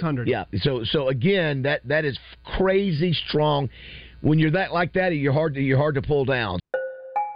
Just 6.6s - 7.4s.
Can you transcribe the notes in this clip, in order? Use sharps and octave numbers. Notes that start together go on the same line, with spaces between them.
C5
G#5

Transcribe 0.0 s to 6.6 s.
600. Yeah. So so again, that that is crazy strong. When you're that like that, you're hard to you're hard to pull down.